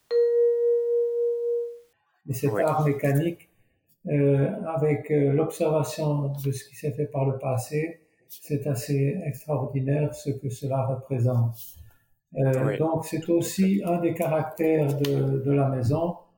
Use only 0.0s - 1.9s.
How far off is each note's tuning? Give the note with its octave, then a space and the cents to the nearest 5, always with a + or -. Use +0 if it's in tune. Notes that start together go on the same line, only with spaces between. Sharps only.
A#4 +25